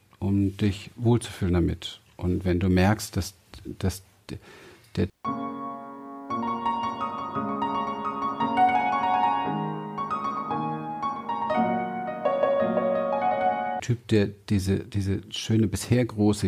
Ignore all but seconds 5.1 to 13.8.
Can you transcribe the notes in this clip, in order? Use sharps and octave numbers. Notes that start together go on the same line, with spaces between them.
C#3 A#3 C#6
A#2 A#3 C#6
A#5
C#6
A#5
C#6
D#6
C#6
C#3 G#3 D#6
C#6
A#5
C#6
C#6
D#6
C#6
C#3 A#3 A#5
F#5
F#5
G#5
C#6
A#5
G#5
A#5
D#3 G#3
C#6
D#6
C#6
C#6
D#3 A#3 G#5
C#6
C#6
A#5
A#5
D#5
A#2 F#3 A#3 F#5
D#5
C#5
C#5
A#2 F#3 A#3 D#5
C#5
D#5
G#5
F#5
D#5
F#5